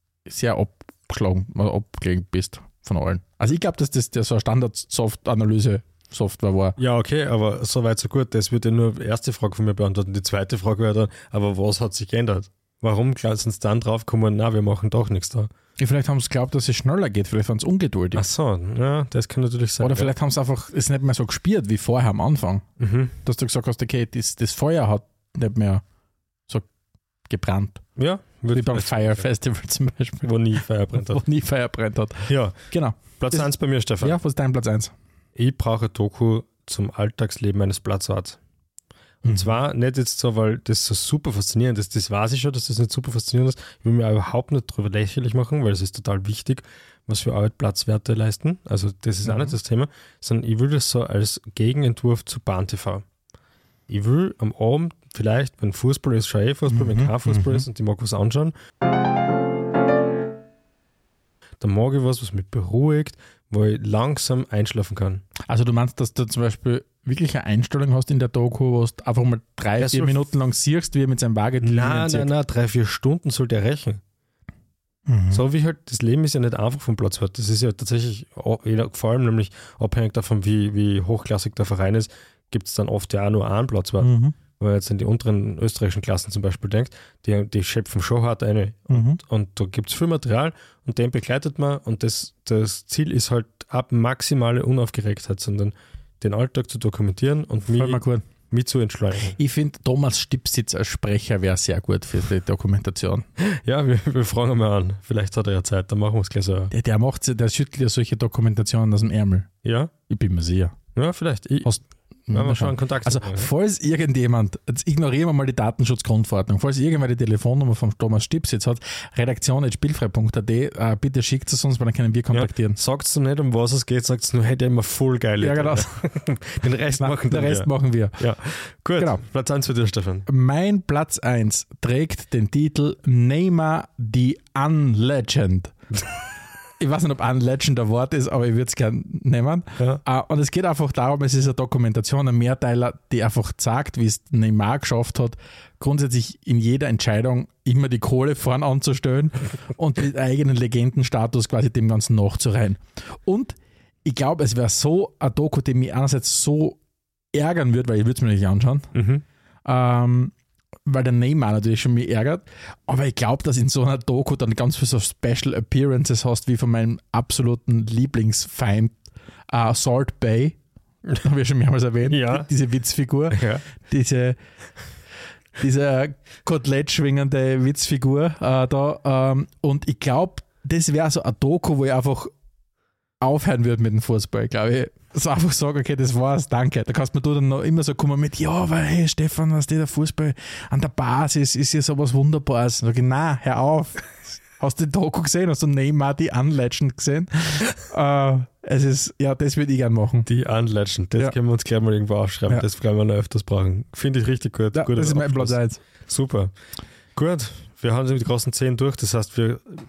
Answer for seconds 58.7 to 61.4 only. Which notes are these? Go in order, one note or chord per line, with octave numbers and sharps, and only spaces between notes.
C3 F3 G#3 F5
F#5
G5
F5
C3 F3 A3 C#4
C3 F3 A3 C#4 F5
D5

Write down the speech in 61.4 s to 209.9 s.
dann mag ich was, was mich beruhigt, wo ich langsam einschlafen kann. Also du meinst, dass du zum Beispiel wirklich eine Einstellung hast in der Doku, wo du einfach mal drei, Ja, vier Minuten lang siehst, wie er mit seinem Wagen Nein, nein, nein, drei, vier Stunden soll der rächen. So wie halt, das Leben ist ja nicht einfach vom Platzwart. Das ist ja tatsächlich, jeder- vor allem nämlich abhängig davon, wie, wie hochklassig der Verein ist, gibt es dann oft ja auch nur einen Platzwart. Mhm. Wenn man jetzt an die unteren österreichischen Klassen zum Beispiel denkt, die, die schöpfen schon hart eine. Und, und da gibt es viel Material und den begleitet man und das, das Ziel ist halt ab maximale Unaufgeregtheit, sondern den Alltag zu dokumentieren und mich, mich zu entschleunigen. Ich finde, Thomas Stipsitz als Sprecher wäre sehr gut für die Dokumentation. Ja, wir, wir fragen ihn mal an. Vielleicht hat er ja Zeit, dann machen wir es gleich so. Der, der macht, der schüttelt ja solche Dokumentationen aus dem Ärmel. Ja? Ich bin mir sicher. Ja, vielleicht. Ich, Hast, Werden wir schon einen Kontakt Also, ja. falls irgendjemand, jetzt ignorieren wir mal die Datenschutzgrundverordnung, falls irgendwer die Telefonnummer von Thomas Stipsitz hat, redaktion.spielfrei.at, äh, bitte schickt es uns, weil dann können wir kontaktieren. Sagt's nicht, um was es geht, sagt's nur, hätte immer voll geil. Ja, genau. Den Rest Nein, machen den Rest wir. machen wir. Ja, gut. Genau. Platz 1 für dich, Stefan. Mein Platz 1 trägt den Titel Neymar the Unlegend. ich weiß nicht, ob Unlegend ein Wort ist, aber ich würde es gerne nehmen. Ja. Äh, Und es geht einfach darum, es ist eine Dokumentation, ein Mehrteiler, die einfach zeigt, wie es Neymar geschafft hat, grundsätzlich in jeder Entscheidung immer die Kohle vorn anzustellen und mit eigenen Legendenstatus quasi dem Ganzen nachzureihen. Und ich glaube, es wäre so ein Doku, die mich einerseits so ärgern wird, weil ich würde es mir nicht anschauen, Mhm. ähm, weil der Neymar natürlich schon mich ärgert. Aber ich glaube, dass in so einer Doku dann ganz viele so Special Appearances hast, wie von meinem absoluten Lieblingsfeind äh, Salt Bay. Habe ich schon mehrmals erwähnt. Ja. Die, diese Witzfigur. Ja. Diese, diese Kotelett schwingende Witzfigur äh, da. Ähm, und ich glaube, das wäre so ein Doku, wo ich einfach aufhören würde mit dem Fußball, glaube ich. So einfach sagen, okay, das war's, danke. Da kannst du dann noch immer so kommen mit, ja, aber hey, Stefan, was der Fußball an der Basis ist ja sowas Wunderbares. Sag ich, na, hör auf. Hast du die Doku gesehen? Hast du Neymar die Unlegend gesehen? äh, es ist, ja, das würde ich gern machen. Die Unlegend, das Ja. können wir uns gleich mal irgendwo aufschreiben. Ja. Das werden wir noch öfters brauchen. Finde ich richtig gut. Ja, das ist mein Platz Abschluss. 1. Super. Gut, wir haben die großen zehn durch. Das heißt, wir